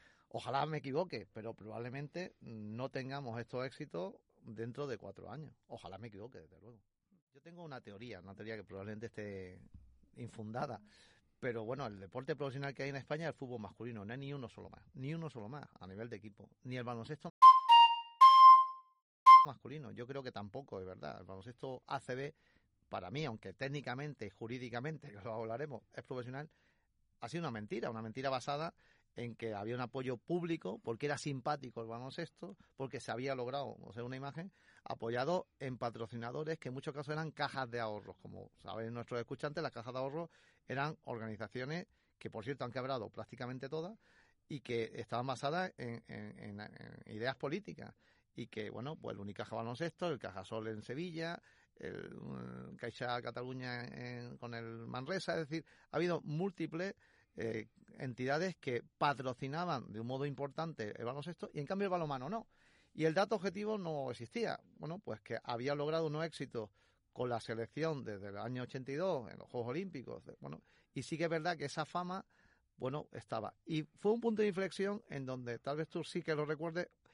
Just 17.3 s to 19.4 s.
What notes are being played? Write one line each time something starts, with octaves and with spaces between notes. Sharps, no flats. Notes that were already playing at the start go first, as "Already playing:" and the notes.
C6
A#5
C6
C6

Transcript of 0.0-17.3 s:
Ojalá me equivoque, pero probablemente no tengamos estos éxitos dentro de cuatro años. Ojalá me equivoque, desde luego. Yo tengo una teoría, una teoría que probablemente esté infundada, pero bueno, el deporte profesional que hay en España es el fútbol masculino, no hay ni uno solo más, ni uno solo más a nivel de equipo, ni el baloncesto